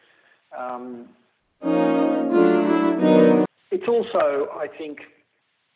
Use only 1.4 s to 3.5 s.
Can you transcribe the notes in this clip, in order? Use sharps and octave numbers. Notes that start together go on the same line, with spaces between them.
F3 A#3 C#4 D#4
F#3 A3 D4 F4
E4
D#3 F#3 B3 D4 D#4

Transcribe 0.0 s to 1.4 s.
Um,